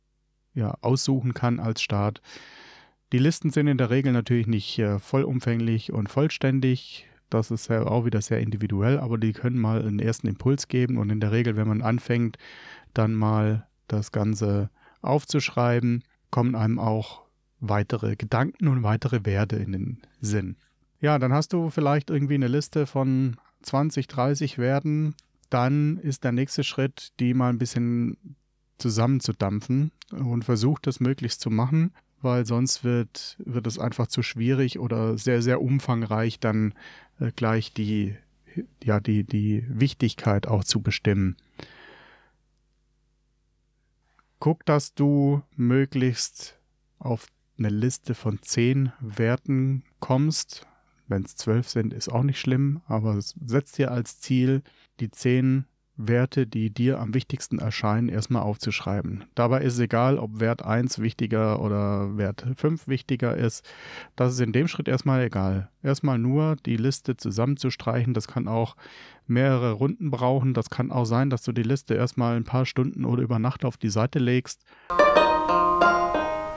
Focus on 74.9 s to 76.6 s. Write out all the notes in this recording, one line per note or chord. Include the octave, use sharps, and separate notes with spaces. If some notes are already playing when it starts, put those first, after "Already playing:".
Already playing: F3
D5
D#4 D#5
F3
G#3 F5
D#4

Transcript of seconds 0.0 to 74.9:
ja aussuchen kann als Start. Die Listen sind in der Regel natürlich nicht äh, vollumfänglich und vollständig. Das ist ja auch wieder sehr individuell, aber die können mal einen ersten Impuls geben und in der Regel, wenn man anfängt, dann mal das Ganze aufzuschreiben, kommen einem auch weitere Gedanken und weitere Werte in den Sinn. Ja, dann hast du vielleicht irgendwie eine Liste von 20, 30 Werten. Dann ist der nächste Schritt, die mal ein bisschen zusammenzudampfen und versucht das möglichst zu machen, weil sonst wird, wird es einfach zu schwierig oder sehr, sehr umfangreich dann äh, gleich die, ja, die, die Wichtigkeit auch zu bestimmen. Guck, dass du möglichst auf eine Liste von zehn Werten kommst. Wenn es zwölf sind, ist auch nicht schlimm, aber setz dir als Ziel, die zehn Werte, die dir am wichtigsten erscheinen, erstmal aufzuschreiben. Dabei ist es egal, ob Wert 1 wichtiger oder Wert 5 wichtiger ist. Das ist in dem Schritt erstmal egal. Erstmal nur die Liste zusammenzustreichen. Das kann auch mehrere Runden brauchen. Das kann auch sein, dass du die Liste erstmal ein paar Stunden oder über Nacht auf die Seite legst